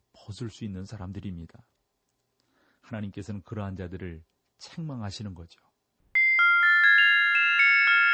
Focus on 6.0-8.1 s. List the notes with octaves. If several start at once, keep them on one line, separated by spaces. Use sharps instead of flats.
C7
F6
A6
G#6
F7
E7
C#7
F6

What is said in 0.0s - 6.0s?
벗을 수 있는 사람들입니다. 하나님께서는 그러한 자들을 책망하시는 거죠.